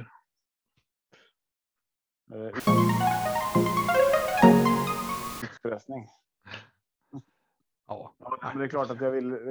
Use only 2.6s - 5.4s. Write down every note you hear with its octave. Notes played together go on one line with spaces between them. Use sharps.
A#2 F3 G#3 C#6
C6
A#5
F#5
G#5
F#5
D#5
A#5
C6
A#2 F3 G#3 C6
C6
C#6
F5
C5
C#5
D#5
F#5
G#5
C#3 F#3 A#3 A#5
C6
D#6
C#6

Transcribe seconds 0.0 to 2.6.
er. Eh,